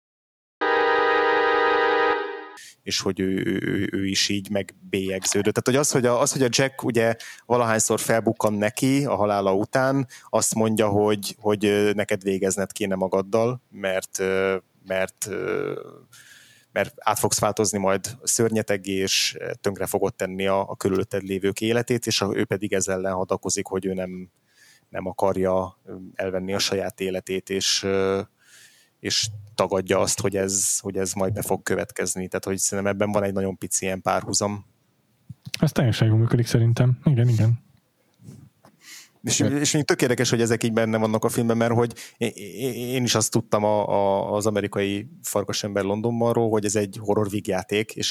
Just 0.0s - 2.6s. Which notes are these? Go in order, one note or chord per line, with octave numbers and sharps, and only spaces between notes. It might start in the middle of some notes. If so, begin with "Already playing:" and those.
D#4 G4 G#4 A#4 B4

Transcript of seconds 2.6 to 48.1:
és hogy ő, ő, ő is így megbélyegződött. Tehát hogy az, hogy a, az, hogy a Jack ugye valahányszor felbukkan neki a halála után, azt mondja, hogy, hogy neked végezned kéne magaddal, mert, mert mert át fogsz változni majd szörnyeteg, és tönkre fogod tenni a, a körülötted lévők életét, és ő pedig ezzel ellen hadakozik, hogy ő nem, nem akarja elvenni a saját életét, és, és tagadja azt, hogy ez, hogy ez majd be fog következni. Tehát, hogy szerintem ebben van egy nagyon pici ilyen párhuzam. Ez teljesen jól működik szerintem. Igen, igen. És, és még tök érdekes, hogy ezek így benne vannak a filmben, mert hogy én, is azt tudtam a, a, az amerikai Farkasember Londonbanról, hogy ez egy horror vígjáték, és